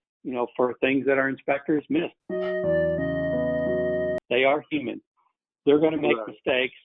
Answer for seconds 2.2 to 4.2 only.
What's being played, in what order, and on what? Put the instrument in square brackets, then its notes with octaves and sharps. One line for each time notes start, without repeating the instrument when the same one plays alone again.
[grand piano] F#3 [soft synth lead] D#5
[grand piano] E2 [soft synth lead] D5
[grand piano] C#3 [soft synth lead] D#5
[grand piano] B3
F#3